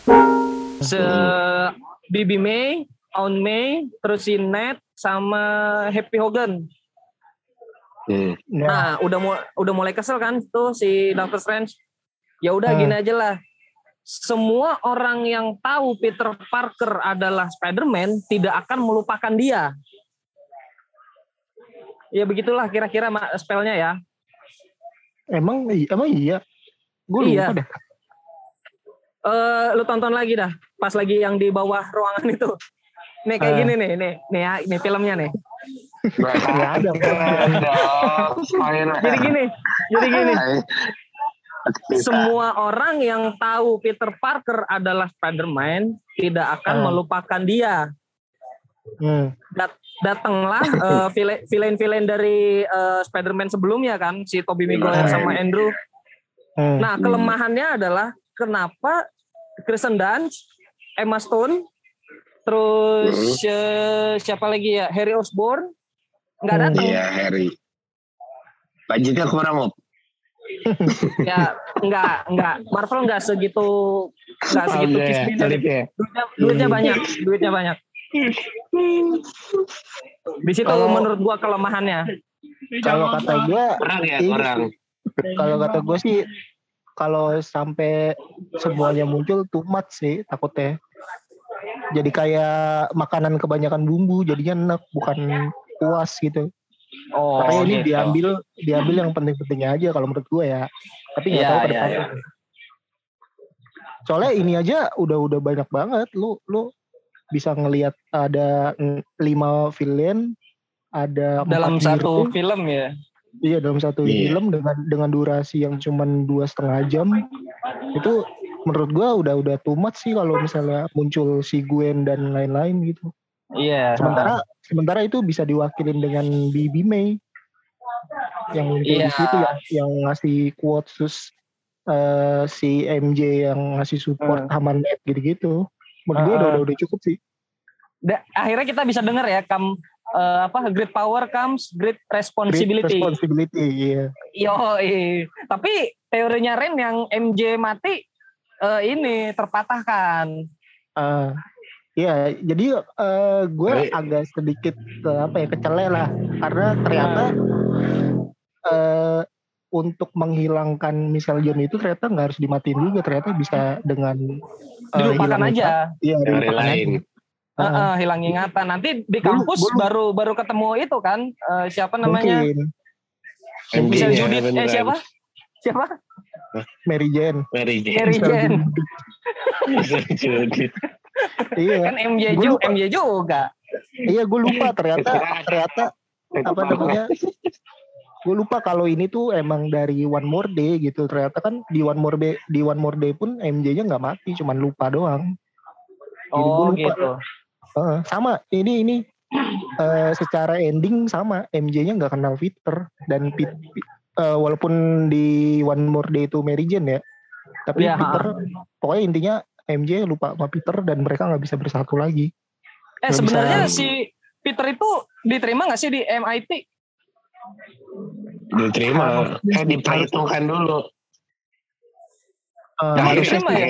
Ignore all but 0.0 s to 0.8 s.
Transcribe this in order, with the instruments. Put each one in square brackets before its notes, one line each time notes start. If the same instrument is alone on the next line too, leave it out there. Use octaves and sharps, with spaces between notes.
[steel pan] C4 G4 G#4 A#4 F#5